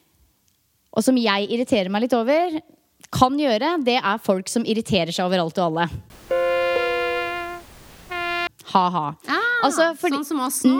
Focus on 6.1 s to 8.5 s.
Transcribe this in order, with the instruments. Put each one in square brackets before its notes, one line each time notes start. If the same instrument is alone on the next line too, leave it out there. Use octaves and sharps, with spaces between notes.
[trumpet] F4 [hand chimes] C5
[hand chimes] B4
[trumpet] F4